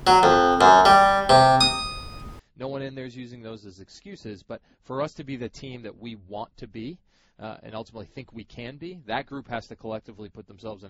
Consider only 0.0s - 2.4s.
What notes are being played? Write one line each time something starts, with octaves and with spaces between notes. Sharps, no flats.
F#3
F2
F#2
G3
C3
D#6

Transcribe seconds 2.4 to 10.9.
No one in there is using those as excuses, but for us to be the team that we want to be uh, and ultimately think we can be, that group has to collectively put themselves in